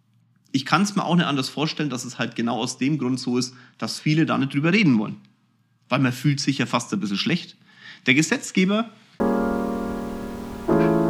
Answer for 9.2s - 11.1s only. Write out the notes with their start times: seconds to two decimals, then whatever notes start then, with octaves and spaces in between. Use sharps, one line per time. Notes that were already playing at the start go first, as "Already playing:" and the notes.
Already playing: G3 A#3 C#4 F4 G#4
10.68 E3 A3 C#4 F4 G#4